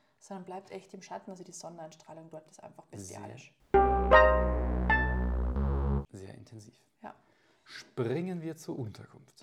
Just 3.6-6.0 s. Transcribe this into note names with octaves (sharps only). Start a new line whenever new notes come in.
B1 G4
C5 D#5 A#5
A5
C#2